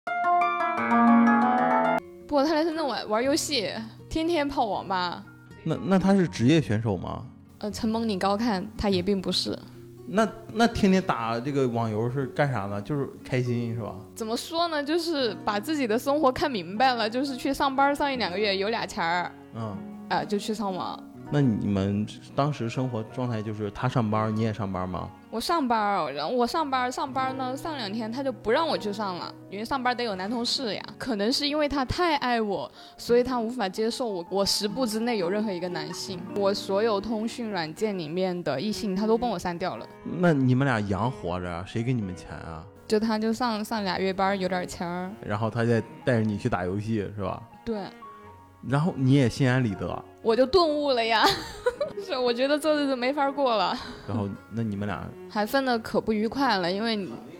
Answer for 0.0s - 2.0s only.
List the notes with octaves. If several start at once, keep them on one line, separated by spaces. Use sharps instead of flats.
F5
F4
D6
E4
A#2
A#3
C#4
G#4
B3
E3
A4
F5